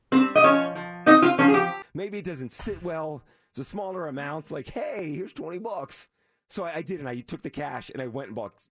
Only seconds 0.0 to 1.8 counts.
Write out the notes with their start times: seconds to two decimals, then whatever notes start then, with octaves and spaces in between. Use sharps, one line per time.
0.12 G3 C4 C5
0.35 D#5
0.44 F3 C#4 C#5
0.75 F3
1.06 C4 D#4 D#5
1.22 F4 F5
1.38 F3 C#4 C#5
1.48 G#4
1.54 G4